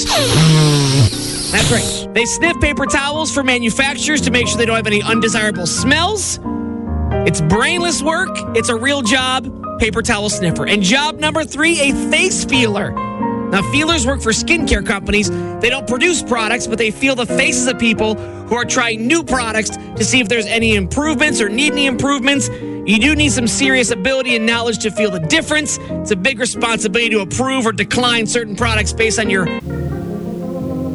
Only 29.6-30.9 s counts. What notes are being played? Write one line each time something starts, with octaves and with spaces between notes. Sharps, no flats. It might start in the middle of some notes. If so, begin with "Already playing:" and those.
Already playing: D#2 C#3 F3
A#4
G#2 F3 G4
G#3
A#3
C4
F2 C3 D#3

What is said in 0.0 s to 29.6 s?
That's right. They sniff paper towels for manufacturers to make sure they don't have any undesirable smells. It's brainless work. It's a real job. Paper towel sniffer. And job number three, a face feeler. Now, feelers work for skincare companies. They don't produce products, but they feel the faces of people who are trying new products to see if there's any improvements or need any improvements. You do need some serious ability and knowledge to feel the difference. It's a big responsibility to approve or decline certain products based on your